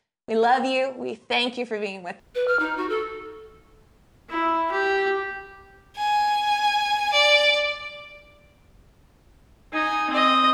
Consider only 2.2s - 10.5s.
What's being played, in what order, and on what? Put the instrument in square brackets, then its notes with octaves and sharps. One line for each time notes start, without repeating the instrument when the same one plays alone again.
[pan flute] B4
F6
D#4
F#4
A4
[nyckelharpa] E4
G4
[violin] G#5
D5
[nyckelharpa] D#4 G#5
C4 D#5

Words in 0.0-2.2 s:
We love you. We thank you for being with